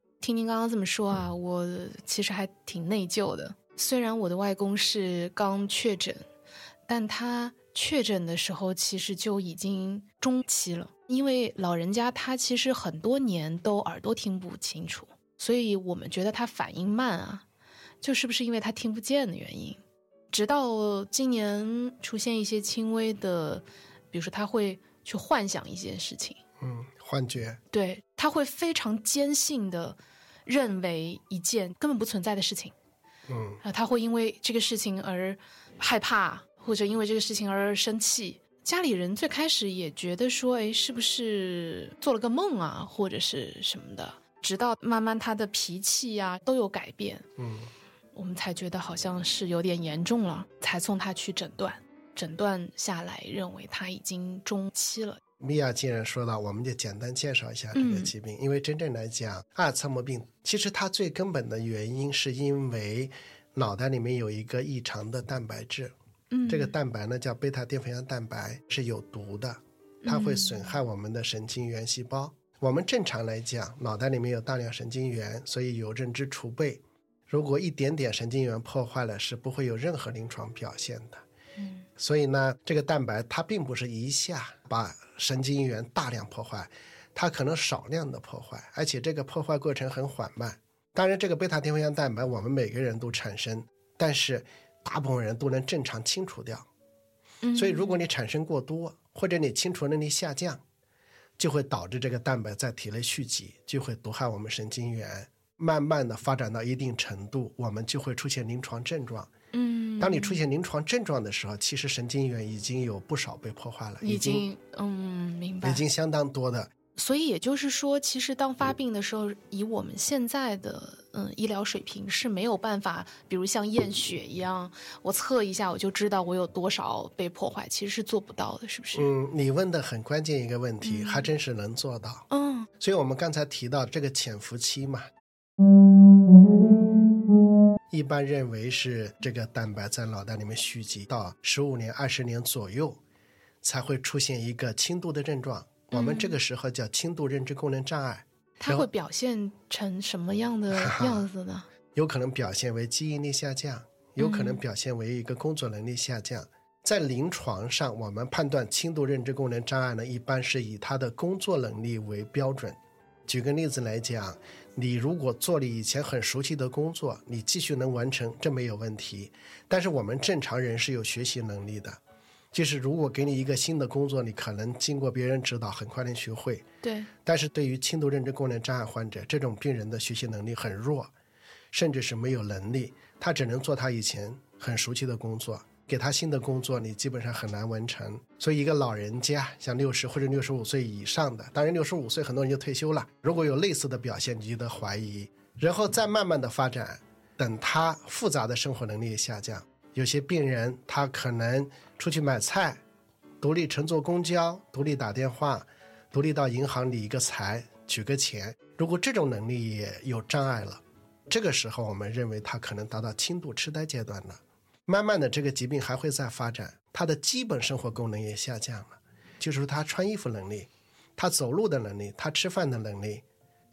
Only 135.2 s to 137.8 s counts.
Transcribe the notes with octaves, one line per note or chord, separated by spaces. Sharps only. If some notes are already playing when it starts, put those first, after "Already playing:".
G3
F#3
G#3
A3
G#3